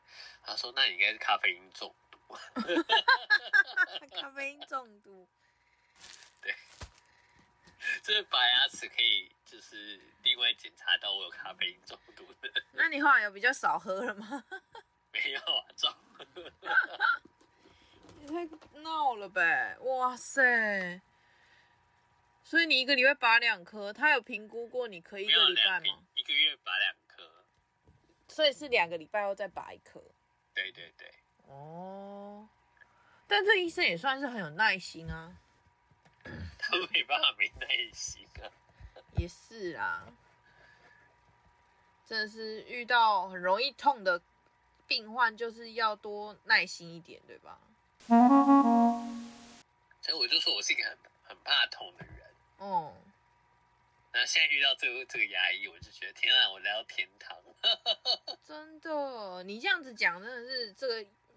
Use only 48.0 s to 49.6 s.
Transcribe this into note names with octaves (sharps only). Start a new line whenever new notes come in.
A#3
B3
C#4
C#4
A#3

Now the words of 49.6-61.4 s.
所以我就说我是一个很很怕痛的人。嗯。那现在遇到这个这个牙医，我就觉得天啊，我来到天堂。真的，你这样子讲，真的是这个。